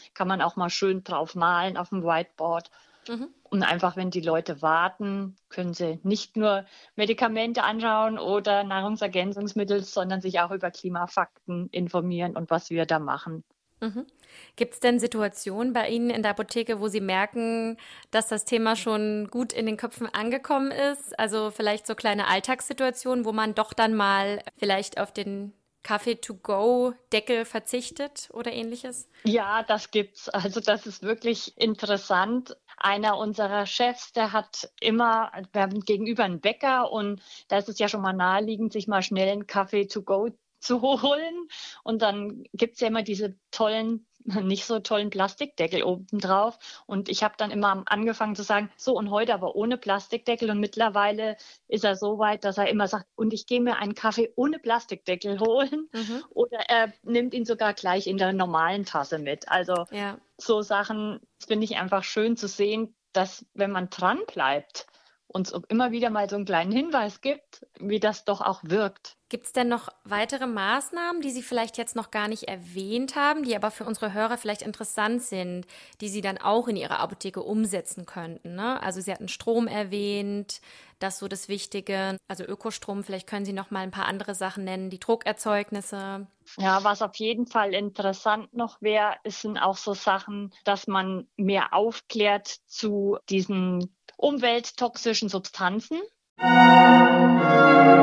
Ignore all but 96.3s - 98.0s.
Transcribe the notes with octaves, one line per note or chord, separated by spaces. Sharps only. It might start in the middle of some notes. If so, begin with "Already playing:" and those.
F3 B3 F#5 A#5
D#3 F#3 C#4 C#5 F5